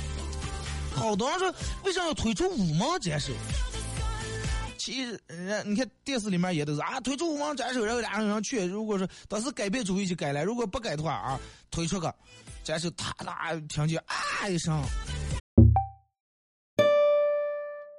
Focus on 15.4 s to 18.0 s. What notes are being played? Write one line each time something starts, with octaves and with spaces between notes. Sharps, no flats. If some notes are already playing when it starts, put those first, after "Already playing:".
D#2 A2
G5
D5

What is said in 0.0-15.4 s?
好多人说，为啥要推出午门斩首？其实，人你看电视里面也都是啊，推出午门斩首，然后俩人去。如果说当时改变主意就改了，如果不改的话啊，推出个斩首，他那听见啊一声，